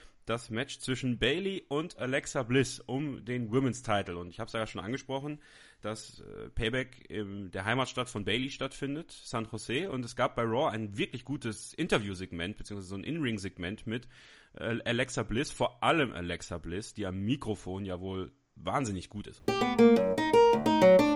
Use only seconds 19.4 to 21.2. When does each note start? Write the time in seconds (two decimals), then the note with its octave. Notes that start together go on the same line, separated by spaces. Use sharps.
19.48 G4
19.61 B3
19.78 A#3
19.96 F#2
20.18 D#4
20.33 A#4
20.53 D2
20.66 D#4
20.82 F#3
20.99 D4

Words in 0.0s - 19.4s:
das Match zwischen Bailey und Alexa Bliss um den Women's Title. Und ich habe es ja schon angesprochen, dass äh, Payback in der Heimatstadt von Bailey stattfindet, San Jose. Und es gab bei Raw ein wirklich gutes Interview-Segment, beziehungsweise so ein In-Ring-Segment mit äh, Alexa Bliss, vor allem Alexa Bliss, die am Mikrofon ja wohl wahnsinnig gut ist,